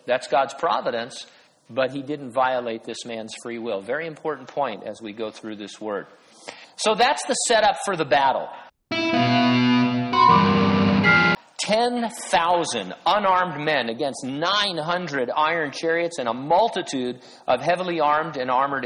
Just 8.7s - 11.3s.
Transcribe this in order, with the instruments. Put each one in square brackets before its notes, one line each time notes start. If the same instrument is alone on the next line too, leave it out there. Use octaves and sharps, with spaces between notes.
[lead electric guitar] E4
[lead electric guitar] B2 B3 [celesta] F5
[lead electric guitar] F#4 [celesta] B5 C6
[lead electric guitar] E2 G2 [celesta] A#4 D6
[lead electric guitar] F3 G#4 [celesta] F6 B6 C7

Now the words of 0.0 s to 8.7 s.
That's God's providence, but he didn't violate this man's free will. Very important point as we go through this word. So that's the setup for the battle.